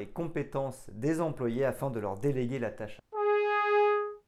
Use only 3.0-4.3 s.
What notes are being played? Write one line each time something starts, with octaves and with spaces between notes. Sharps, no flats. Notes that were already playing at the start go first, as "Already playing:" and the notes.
G#4